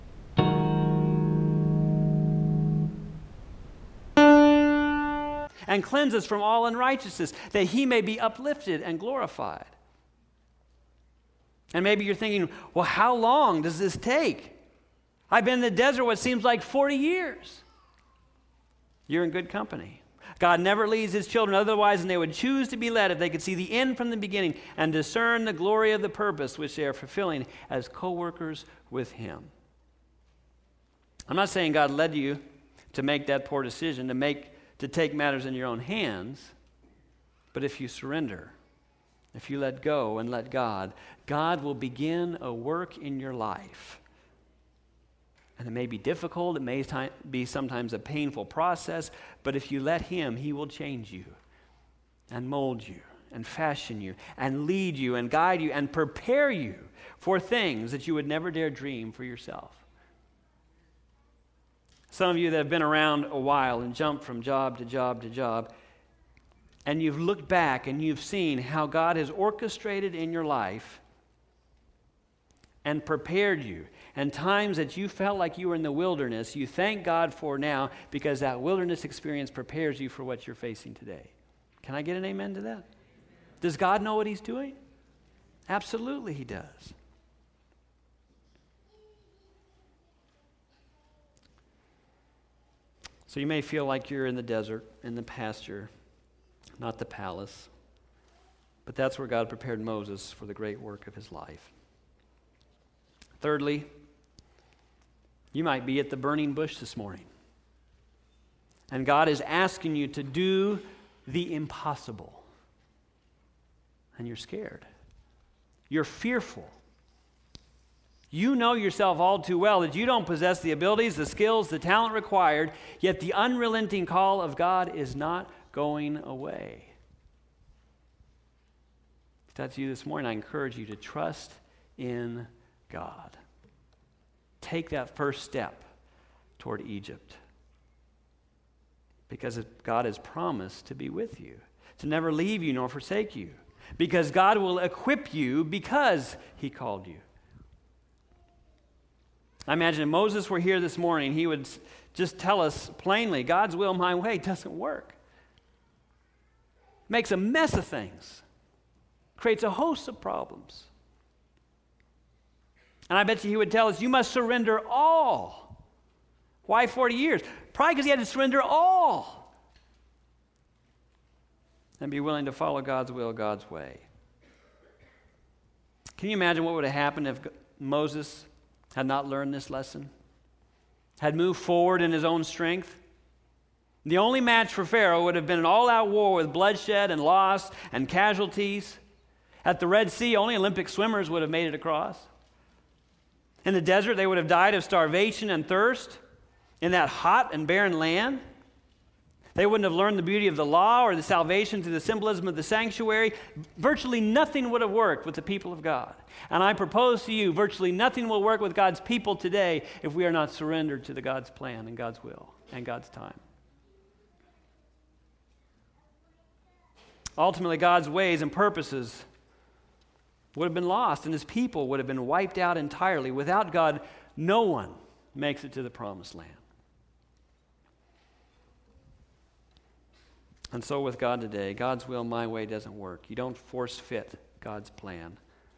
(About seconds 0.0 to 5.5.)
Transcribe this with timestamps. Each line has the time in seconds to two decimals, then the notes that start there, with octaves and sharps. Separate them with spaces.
0.38 D#3 F3 F#3 G#3 F#4 A#4
4.17 D4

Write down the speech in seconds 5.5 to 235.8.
and cleanse us from all unrighteousness, that He may be uplifted and glorified. And maybe you're thinking, well, how long does this take? I've been in the desert what seems like 40 years. You're in good company. God never leads his children otherwise than they would choose to be led if they could see the end from the beginning and discern the glory of the purpose which they are fulfilling as co workers with him. I'm not saying God led you to make that poor decision, to, make, to take matters in your own hands, but if you surrender, if you let go and let God, God will begin a work in your life. And it may be difficult, it may be sometimes a painful process, but if you let Him, He will change you and mold you and fashion you and lead you and guide you and prepare you for things that you would never dare dream for yourself. Some of you that have been around a while and jumped from job to job to job, and you've looked back and you've seen how God has orchestrated in your life and prepared you. And times that you felt like you were in the wilderness, you thank God for now because that wilderness experience prepares you for what you're facing today. Can I get an amen to that? Does God know what He's doing? Absolutely, He does. So you may feel like you're in the desert, in the pasture, not the palace. But that's where God prepared Moses for the great work of his life. Thirdly, you might be at the burning bush this morning. And God is asking you to do the impossible. And you're scared. You're fearful. You know yourself all too well that you don't possess the abilities, the skills, the talent required, yet the unrelenting call of God is not going away. If that's you this morning, I encourage you to trust in God. Take that first step toward Egypt. Because God has promised to be with you, to never leave you nor forsake you. Because God will equip you because He called you. I imagine if Moses were here this morning, he would just tell us plainly God's will, my way doesn't work. Makes a mess of things, creates a host of problems. And I bet you he would tell us, you must surrender all. Why 40 years? Probably because he had to surrender all and be willing to follow God's will, God's way. Can you imagine what would have happened if Moses had not learned this lesson, had moved forward in his own strength. The only match for Pharaoh would have been an all out war with bloodshed and loss and casualties. At the Red Sea, only Olympic swimmers would have made it across. In the desert, they would have died of starvation and thirst in that hot and barren land. They wouldn't have learned the beauty of the law or the salvation through the symbolism of the sanctuary. Virtually nothing would have worked with the people of God. And I propose to you, virtually nothing will work with God's people today if we are not surrendered to the God's plan and God's will and God's time. Ultimately, God's ways and purposes would have been lost, and his people would have been wiped out entirely. Without God, no one makes it to the promised land. And so with God today, God's will, my way doesn't work. You don't force fit God's plan,